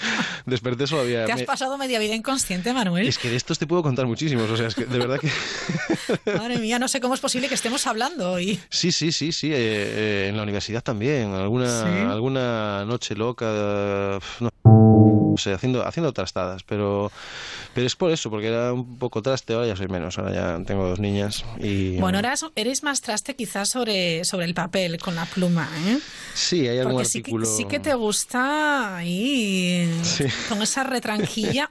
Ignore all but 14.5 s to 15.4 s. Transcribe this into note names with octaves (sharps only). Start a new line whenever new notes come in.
A2
G#2
D#3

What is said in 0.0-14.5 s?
desperté había... Te has pasado media vida inconsciente, Manuel. Es que de estos te puedo contar muchísimos, o sea, es que de verdad que... Madre mía, no sé cómo es posible que estemos hablando hoy. Sí, sí, sí, sí, eh, eh, en la universidad también, alguna, alguna noche loca, no